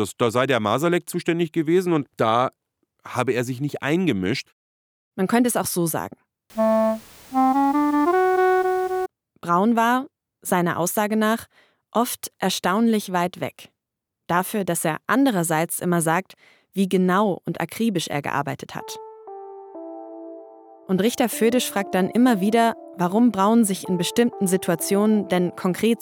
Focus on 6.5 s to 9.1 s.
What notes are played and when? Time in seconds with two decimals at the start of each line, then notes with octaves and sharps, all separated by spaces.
6.57 A3
7.34 C4
7.54 C#4
7.73 D4
7.92 D4
8.06 F4
8.12 F#4
8.37 F#4
8.64 F#4
8.89 F#4